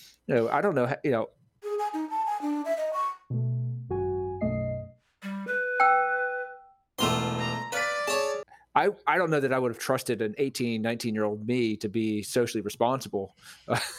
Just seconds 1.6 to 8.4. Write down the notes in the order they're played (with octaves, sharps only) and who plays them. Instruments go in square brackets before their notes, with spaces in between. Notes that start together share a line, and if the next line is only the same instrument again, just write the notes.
[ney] G#4
G#5
D#4
A5
G#5
D4
E5
D#5
C#6
[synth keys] B2 A3
G#1 F#2 F#4 G#5
B1 F#2 B2 A3 D#5 C7
[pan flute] G3
B4
[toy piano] G5 E6
[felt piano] E1 E2 [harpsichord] A3 F4 C6
[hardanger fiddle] A#5
[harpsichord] B4 [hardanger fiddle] D5 [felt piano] F5 F6 B6
[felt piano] G#4 [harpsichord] C#5 A5